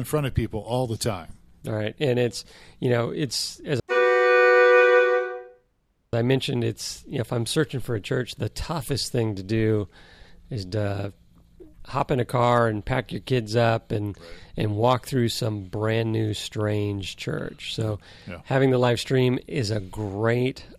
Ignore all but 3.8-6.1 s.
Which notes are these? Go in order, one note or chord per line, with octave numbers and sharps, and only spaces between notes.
F#4 G4 B4